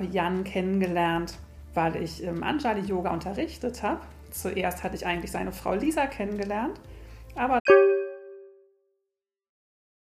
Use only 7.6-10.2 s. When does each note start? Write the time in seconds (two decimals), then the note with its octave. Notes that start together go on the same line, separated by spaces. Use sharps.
7.65 G4 C#5 G6 D#7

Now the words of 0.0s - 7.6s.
Jan kennengelernt, weil ich im Anjali Yoga unterrichtet habe Zuerst hatte ich eigentlich seine Frau Lisa kennengelernt, aber